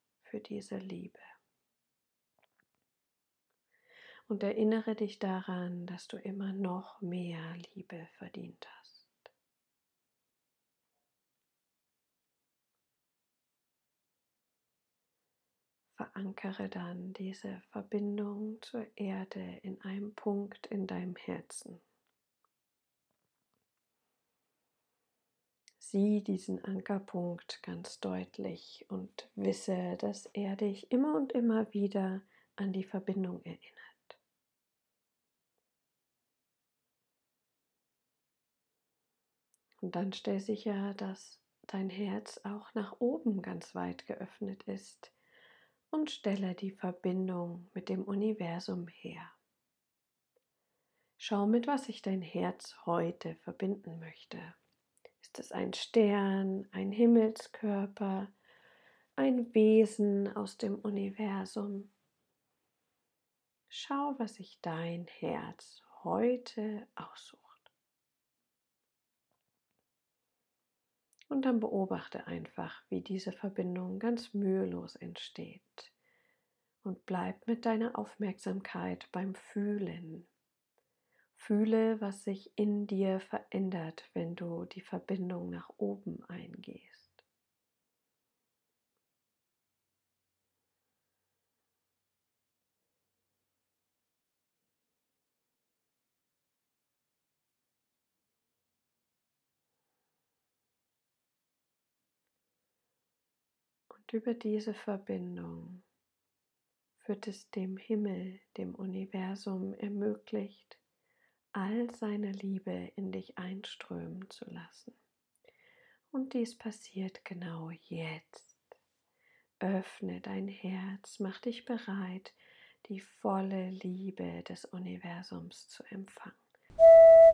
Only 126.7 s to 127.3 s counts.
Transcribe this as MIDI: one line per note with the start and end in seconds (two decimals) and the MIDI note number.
126.80 127.29 76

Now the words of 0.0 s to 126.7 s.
für diese Liebe. Und erinnere dich daran, dass du immer noch mehr Liebe verdient hast. Verankere dann diese Verbindung zur Erde in einem Punkt in deinem Herzen. Sieh diesen Ankerpunkt ganz deutlich und wisse, dass er dich immer und immer wieder an die Verbindung erinnert. Und dann stell sicher, dass dein Herz auch nach oben ganz weit geöffnet ist und stelle die Verbindung mit dem Universum her. Schau, mit was sich dein Herz heute verbinden möchte. Ist es ein Stern, ein Himmelskörper, ein Wesen aus dem Universum? Schau, was sich dein Herz heute aussucht. Und dann beobachte einfach, wie diese Verbindung ganz mühelos entsteht. Und bleib mit deiner Aufmerksamkeit beim Fühlen. Fühle, was sich in dir verändert, wenn du die Verbindung nach oben eingehst. Und über diese Verbindung wird es dem Himmel, dem Universum ermöglicht, all seine Liebe in dich einströmen zu lassen. Und dies passiert genau jetzt. Öffne dein Herz, mach dich bereit, die volle Liebe des Universums zu empfangen.